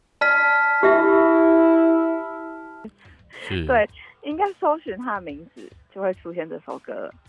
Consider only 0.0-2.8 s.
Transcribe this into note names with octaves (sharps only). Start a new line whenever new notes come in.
D5 A5 F6 B6
E4 G4 E5